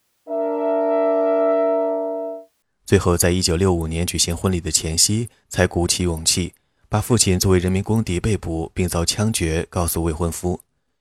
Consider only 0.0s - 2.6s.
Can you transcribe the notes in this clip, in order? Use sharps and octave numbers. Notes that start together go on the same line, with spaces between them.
D4 A#4 E5